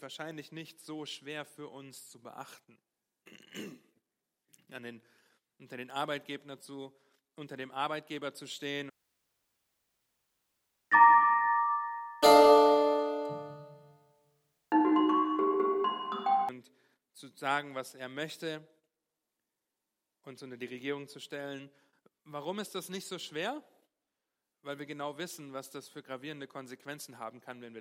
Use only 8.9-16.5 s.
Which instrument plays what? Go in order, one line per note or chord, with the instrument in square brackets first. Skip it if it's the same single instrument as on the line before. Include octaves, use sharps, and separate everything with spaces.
[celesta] A#5 D6 A6 A#6
[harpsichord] D4 A4 D5 D#5 F5
[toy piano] D#4
F#4
C6
C#6
G4
G4
C6
D#6
G5